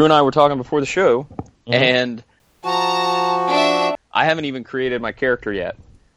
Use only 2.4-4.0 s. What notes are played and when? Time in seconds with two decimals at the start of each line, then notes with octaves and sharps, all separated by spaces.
2.65 F3 F#4 A5 A#5
3.49 D4 E5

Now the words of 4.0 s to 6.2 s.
I haven't even created my character yet.